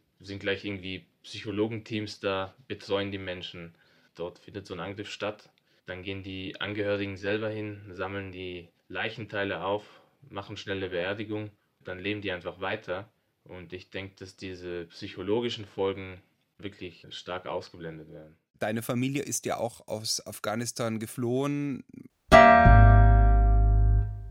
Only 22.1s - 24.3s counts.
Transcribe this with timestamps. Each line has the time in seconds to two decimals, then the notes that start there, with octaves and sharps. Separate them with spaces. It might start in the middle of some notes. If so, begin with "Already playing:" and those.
22.32 E2 G3 A#3 E5
22.65 G#1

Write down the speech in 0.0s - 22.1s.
sind gleich irgendwie Psychologenteams da, betreuen die Menschen. Dort findet so ein Angriff statt. Dann gehen die Angehörigen selber hin, sammeln die Leichenteile auf, machen schnelle Beerdigung, dann leben die einfach weiter. Und ich denke, dass diese psychologischen Folgen wirklich stark ausgeblendet werden. Deine Familie ist ja auch aus Afghanistan geflohen